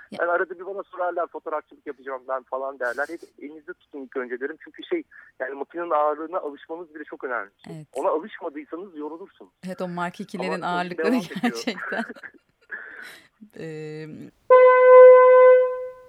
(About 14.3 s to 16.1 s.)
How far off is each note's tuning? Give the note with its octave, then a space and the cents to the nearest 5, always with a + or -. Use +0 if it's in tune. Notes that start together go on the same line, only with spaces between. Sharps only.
B4 +45